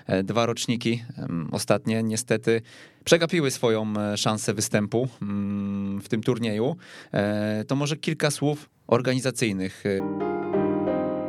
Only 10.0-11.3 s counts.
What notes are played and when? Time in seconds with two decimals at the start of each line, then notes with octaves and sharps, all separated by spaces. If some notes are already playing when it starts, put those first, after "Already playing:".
Already playing: G2 D#3 G3 A#4
10.20 F4 G#4
10.43 F4
10.53 G2 D#3 G3 D#4 G4
10.87 C4 D#4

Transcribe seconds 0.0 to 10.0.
dwa roczniki, ostatnie niestety przegapiły swoją szansę występu mm, w tym turnieju. To może kilka słów organizacyjnych.